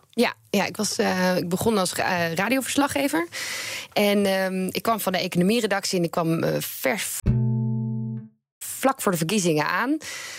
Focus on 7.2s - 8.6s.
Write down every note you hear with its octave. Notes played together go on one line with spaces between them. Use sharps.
B2 A3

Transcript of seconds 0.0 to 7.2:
Ja, ja ik, was, eh, ik begon als eh, radioverslaggever. En ehm, ik kwam van de economieredactie en ik kwam vers